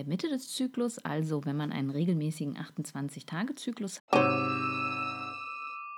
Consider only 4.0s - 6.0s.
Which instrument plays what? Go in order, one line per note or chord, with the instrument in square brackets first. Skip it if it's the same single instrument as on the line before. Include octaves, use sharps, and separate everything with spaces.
[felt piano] G#2 C3 C#5 [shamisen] F#3 C5 [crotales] D6 D#7 [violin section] E6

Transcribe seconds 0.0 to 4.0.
Mitte des Zyklus, also wenn man einen regelmäßigen 28-Tage-Zyklus